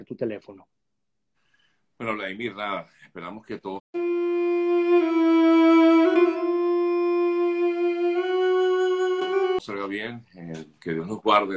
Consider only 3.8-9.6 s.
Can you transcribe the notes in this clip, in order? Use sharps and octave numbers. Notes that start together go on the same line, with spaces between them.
F4
E4
F#4
F4
E4
F4
F#4
F#4
G4
F#4